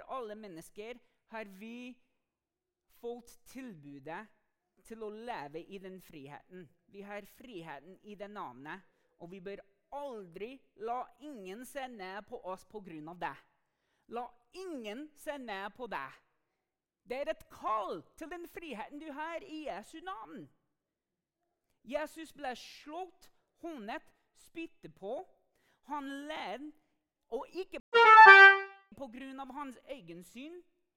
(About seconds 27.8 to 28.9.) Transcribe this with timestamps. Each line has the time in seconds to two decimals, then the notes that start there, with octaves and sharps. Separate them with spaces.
27.95 A#4
28.05 A4
28.16 A5
28.27 G4